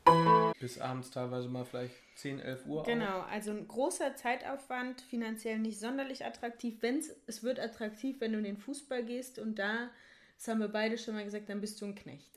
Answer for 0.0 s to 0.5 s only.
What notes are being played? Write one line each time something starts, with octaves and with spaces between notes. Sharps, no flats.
E3 B5
A3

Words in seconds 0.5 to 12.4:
Bis abends teilweise mal vielleicht 10, 11 Uhr. Auch. Genau, also ein großer Zeitaufwand, finanziell nicht sonderlich attraktiv. Wenn's, es wird attraktiv, wenn du in den Fußball gehst und da, das haben wir beide schon mal gesagt, dann bist du ein Knecht.